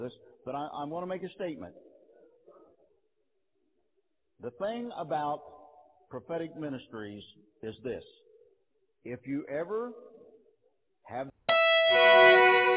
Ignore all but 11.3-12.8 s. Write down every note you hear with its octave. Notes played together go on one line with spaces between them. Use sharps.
E5
F#4 B4